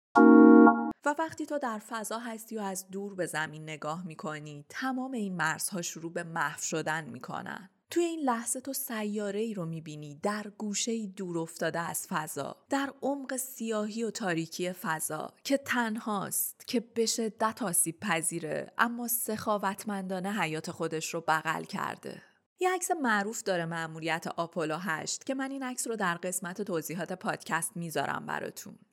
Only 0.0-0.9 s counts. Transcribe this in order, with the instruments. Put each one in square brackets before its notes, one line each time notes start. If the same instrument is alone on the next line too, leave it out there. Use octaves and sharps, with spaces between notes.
[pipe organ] A#3 C#4 D#4 F#4 A#4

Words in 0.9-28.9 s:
و وقتی تو در فضا هستی و از دور به زمین نگاه می‌کنی تمام این مرزها شروع به محو شدن می‌کنن. توی این لحظه تو سیاره ای رو می‌بینی در گوشه ای دور افتاده از فضا در عمق سیاهی و تاریکی فضا که تنهاست که به شدت آسیب پذیره اما سخاوتمندانه حیات خودش رو بغل کرده. یه عکس معروف داره مأموریت آپولو 8 که من این عکس رو در قسمت توضیحات پادکست می‌ذارم براتون.